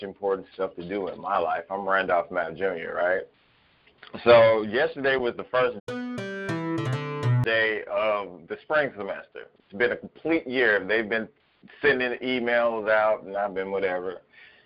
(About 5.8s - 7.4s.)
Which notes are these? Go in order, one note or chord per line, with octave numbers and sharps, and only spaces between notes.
B3
G3
E3
D3
C3
D3
B2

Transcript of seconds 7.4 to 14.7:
day of the spring semester. It's been a complete year. They've been sending emails out, and I've been whatever.